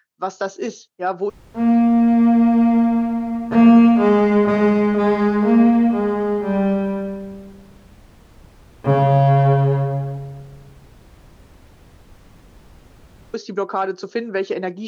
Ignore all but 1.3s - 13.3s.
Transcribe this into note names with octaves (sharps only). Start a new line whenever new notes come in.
A#3
A#3
G#3
G#3
G#3
A#3
G#3
G3
C#3